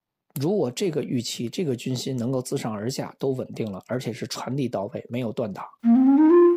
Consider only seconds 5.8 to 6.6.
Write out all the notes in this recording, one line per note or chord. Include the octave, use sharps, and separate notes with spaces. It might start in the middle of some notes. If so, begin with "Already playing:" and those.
A#3
C4
C#4
D#4
F4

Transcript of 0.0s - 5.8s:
如果这个预期、这个军心能够自上而下都稳定了，而且是传递到位，没有断档